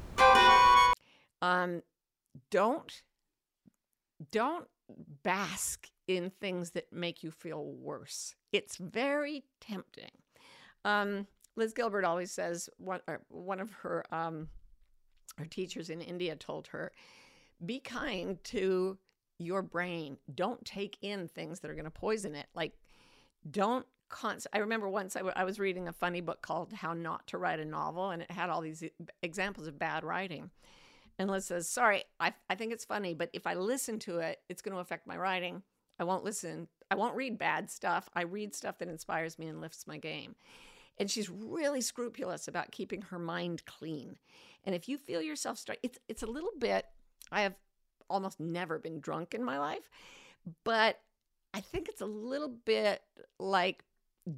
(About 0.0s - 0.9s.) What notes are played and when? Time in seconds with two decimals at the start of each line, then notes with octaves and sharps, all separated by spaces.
0.18 B4 C5 G5 D6
0.35 F#4 B4
0.48 C#6
0.76 C#6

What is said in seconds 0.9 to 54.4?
Um, don't don't bask in things that make you feel worse. It's very tempting. Um, Liz Gilbert always says one one of her um, her teachers in India told her, "Be kind to your brain. Don't take in things that are going to poison it. Like, don't." Const- I remember once I, w- I was reading a funny book called How Not to Write a Novel, and it had all these examples of bad writing. And Liz says, Sorry, I, I think it's funny, but if I listen to it, it's going to affect my writing. I won't listen. I won't read bad stuff. I read stuff that inspires me and lifts my game. And she's really scrupulous about keeping her mind clean. And if you feel yourself start, it's it's a little bit. I have almost never been drunk in my life, but I think it's a little bit like